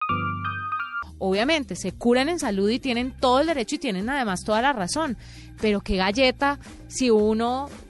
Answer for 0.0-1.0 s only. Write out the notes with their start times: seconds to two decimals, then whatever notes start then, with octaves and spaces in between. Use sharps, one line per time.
0.01 D#6
0.09 G2 D3 F3 B3 D6 F6
0.45 D#6 G6
0.72 D#6
0.79 D6 F6